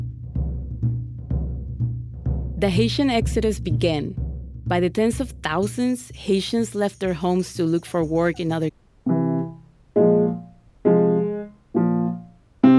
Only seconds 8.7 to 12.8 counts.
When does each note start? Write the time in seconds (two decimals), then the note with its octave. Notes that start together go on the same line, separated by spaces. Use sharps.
9.06 C3 E3
9.96 A#2 F3 G#3
10.85 C3 F3 G#3
11.74 A#2 F3
12.63 C3 C4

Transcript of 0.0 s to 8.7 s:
The Haitian exodus began. By the tens of thousands, Haitians left their homes to look for work in other